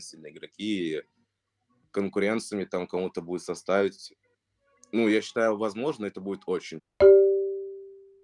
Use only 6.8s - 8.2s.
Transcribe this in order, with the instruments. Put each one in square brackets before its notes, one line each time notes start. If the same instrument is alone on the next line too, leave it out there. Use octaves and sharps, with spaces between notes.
[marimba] G4 D5